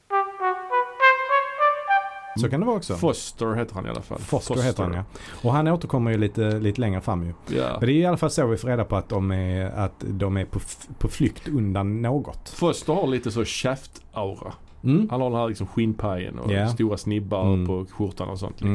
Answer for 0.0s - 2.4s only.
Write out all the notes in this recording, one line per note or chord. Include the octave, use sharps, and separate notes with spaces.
G4
F#4
B4
C5
C#5
D5
G5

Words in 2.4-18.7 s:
Så kan det vara också. Foster heter han i alla fall. Foster heter han ja. Och han återkommer ju lite, lite längre fram ju. Ja. Men det är i alla fall så vi får reda på att de är, att de är på, på flykt undan något. Foster har lite så Shaft-aura. Mm. Han har den här liksom skinnpajen och Ja. stora snibbar Mm. på skjortan och sånt. Liksom.